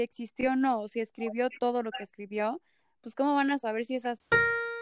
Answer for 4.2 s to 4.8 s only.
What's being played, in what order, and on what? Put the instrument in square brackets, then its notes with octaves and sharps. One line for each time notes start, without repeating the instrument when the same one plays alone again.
[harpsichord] A#4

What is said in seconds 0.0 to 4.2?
existió o no, o si escribió todo lo que escribió, pues cómo van a saber si esas